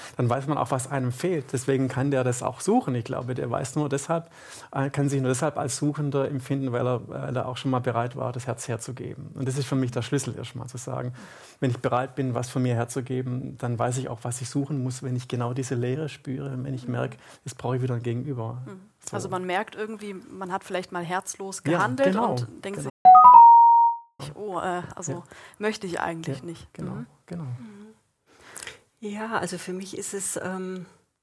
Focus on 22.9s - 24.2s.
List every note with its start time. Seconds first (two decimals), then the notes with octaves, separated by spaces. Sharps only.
23.05 F#5
23.15 D#6
23.24 B5
23.34 A#5